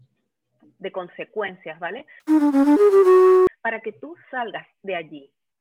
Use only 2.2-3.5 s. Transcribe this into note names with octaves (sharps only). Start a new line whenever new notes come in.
D#4
D4
C#4
D4
G#4
G4
F#4